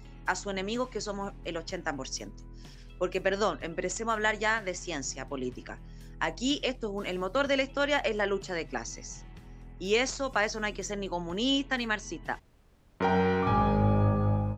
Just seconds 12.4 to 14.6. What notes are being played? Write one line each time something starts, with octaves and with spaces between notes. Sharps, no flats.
F#2 A#4 G5
G#1 G#2 G#5 D6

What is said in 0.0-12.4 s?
a su enemigo que somos el 80%. Porque, perdón, empecemos a hablar ya de ciencia política. Aquí esto es el motor de la historia es la lucha de clases. Y eso, para eso no hay que ser ni comunista ni marxista.